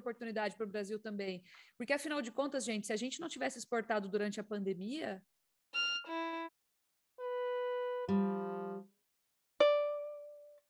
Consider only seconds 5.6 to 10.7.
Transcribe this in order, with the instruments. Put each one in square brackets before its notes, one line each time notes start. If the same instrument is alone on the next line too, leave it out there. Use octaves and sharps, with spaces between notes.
[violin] F6
E4
[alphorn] B4
[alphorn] F3 [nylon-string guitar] G3
[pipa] D5